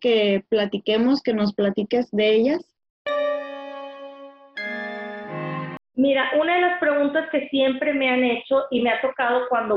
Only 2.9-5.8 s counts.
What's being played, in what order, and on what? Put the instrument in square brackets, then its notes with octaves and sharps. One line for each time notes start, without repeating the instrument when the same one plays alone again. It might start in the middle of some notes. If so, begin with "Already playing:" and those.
[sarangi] C#4 [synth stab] D5 A#6
[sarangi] G#3 [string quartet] A#3 A6 [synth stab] G#6 C7
[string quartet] D#3 F3 C4